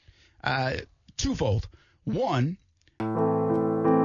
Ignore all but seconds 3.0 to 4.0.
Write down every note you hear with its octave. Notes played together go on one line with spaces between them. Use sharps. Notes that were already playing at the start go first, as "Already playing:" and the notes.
Already playing: A2
E3 A3 C4
A2
E3 A3 C4